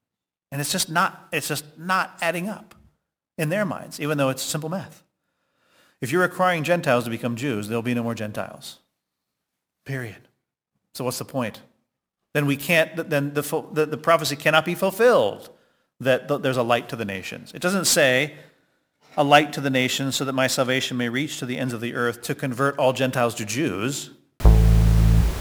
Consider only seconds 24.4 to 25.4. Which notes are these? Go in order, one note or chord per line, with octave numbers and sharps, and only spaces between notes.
A1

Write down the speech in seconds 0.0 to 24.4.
And it's just not, it's just not adding up in their minds, even though it's simple math. If you're requiring Gentiles to become Jews, there'll be no more Gentiles. Period. So what's the point? Then we can't, then the, the, the prophecy cannot be fulfilled that there's a light to the nations. It doesn't say a light to the nations so that my salvation may reach to the ends of the earth to convert all Gentiles to Jews.